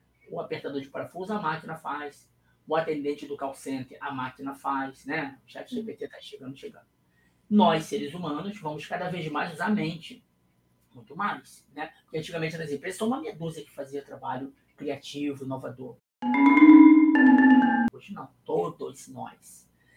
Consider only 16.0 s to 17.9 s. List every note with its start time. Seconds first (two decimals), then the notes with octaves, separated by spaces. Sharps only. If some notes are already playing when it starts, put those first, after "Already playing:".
16.22 B3
16.34 C#4
16.46 D4
16.57 D#4
16.69 C#4
17.15 C4
17.26 B3
17.38 C4
17.51 B3
17.62 A#3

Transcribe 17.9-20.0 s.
Hoje não, todos nós.